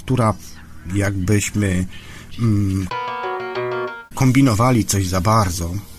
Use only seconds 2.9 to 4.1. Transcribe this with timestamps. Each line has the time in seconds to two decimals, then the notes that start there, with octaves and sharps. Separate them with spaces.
2.91 A#3 B3
3.08 A#3
3.23 F#3
3.40 A#3
3.55 B2
3.71 A#3
3.87 A#3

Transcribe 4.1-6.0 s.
kombinowali coś za bardzo